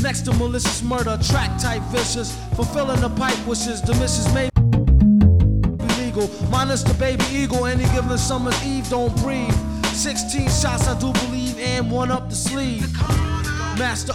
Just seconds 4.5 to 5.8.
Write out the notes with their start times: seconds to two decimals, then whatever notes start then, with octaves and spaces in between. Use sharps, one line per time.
4.56 A#2
4.73 A#1
4.87 C2
5.00 G#3
5.21 F2
5.40 G#1
5.63 E2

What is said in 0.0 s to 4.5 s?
Next to malicious murder, track type vicious. Fulfilling the pipe wishes, the missions may